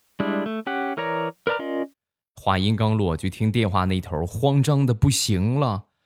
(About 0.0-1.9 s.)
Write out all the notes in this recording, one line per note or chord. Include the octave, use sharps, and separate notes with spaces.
G3 G#3 D4 E4
A3
C#4 G4 F#5
E3 A#4 C#5 D5 A#5
A#4 B4 D5 A#5 F6
C#4 F4 A#4 D5 D#5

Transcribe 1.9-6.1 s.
话音刚落，就听电话那头慌张的不行了